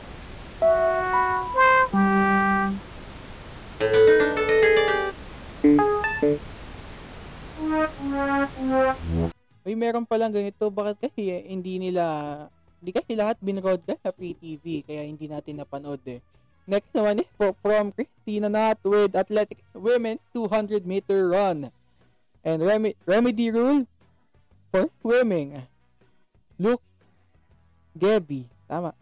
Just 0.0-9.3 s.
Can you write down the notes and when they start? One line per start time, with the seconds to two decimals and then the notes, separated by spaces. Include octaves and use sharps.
0.62 F#4 E5
1.13 B5
1.55 C5
1.93 G3 G4
3.80 A2
3.93 B3
4.07 D#4
4.20 D4
4.37 A4
4.49 D#5
4.62 G#4
4.76 D5
4.88 G4
5.64 D3
5.79 G#4
6.04 A5
6.23 D3
7.58 D#4
7.99 C#4
8.58 C4
8.98 E2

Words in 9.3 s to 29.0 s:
Uy, meron pa lang ganito. Bakit kasi eh, hindi nila, hindi kasi lahat binroad ka sa free TV, kaya hindi natin napanood eh. Next naman for, from Christina Nat with Athletic Women 200 meter run. And rem- remedy rule for swimming. Luke Gabby Tama.